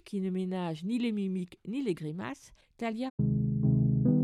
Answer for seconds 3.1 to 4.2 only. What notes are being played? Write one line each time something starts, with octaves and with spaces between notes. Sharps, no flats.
D2 C3 D#3 G#3
D2 C3 D#3 G#3
D#3 G3 B3